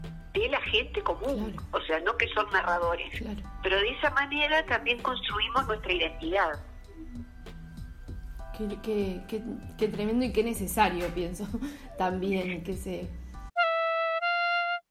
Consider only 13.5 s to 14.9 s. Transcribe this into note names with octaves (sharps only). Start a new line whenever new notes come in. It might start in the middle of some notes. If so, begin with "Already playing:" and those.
F5
E5
F5